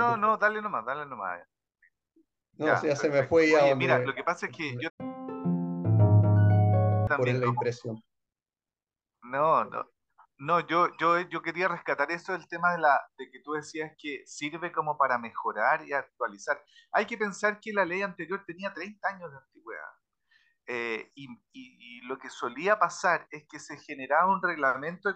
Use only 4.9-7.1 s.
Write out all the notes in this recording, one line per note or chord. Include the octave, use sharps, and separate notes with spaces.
C4
A4
F3
A2
G#2
G#2
F#6
F#5
C#5
C#5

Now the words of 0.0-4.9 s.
no, tú. no, dale nomás, dale nomás. No, Ya, se me fue ya Oye, mira, lo que pasa es que yo por